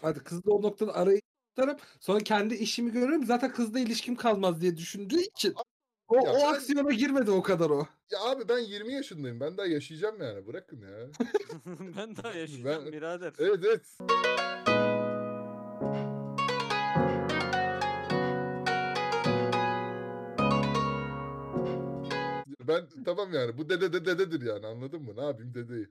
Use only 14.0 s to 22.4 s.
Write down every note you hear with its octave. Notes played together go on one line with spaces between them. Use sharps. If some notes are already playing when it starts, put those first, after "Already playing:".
Already playing: F#3 B3 F#4
A#4 C#5
B4 D#5
C#5 F5
A#2 G#3 B3 D#4 B4 D#5
C#3 G#3 C#4
C#5
B4
A#4
G#4 B4
F2 C#3 F#3 A#3
D#4
F4
F#4
G#4
C#3 F#3 B3 F#4
F#4 A#4
G#4 B4
A#4
A#2 F#3 B3 G#4 B4
G#4 B4
C#2 C#3 G#3 B3 D#5
C#5
B4
A#4 C#5
C#3 F3 A#3 C#4 F#4
G#4 B4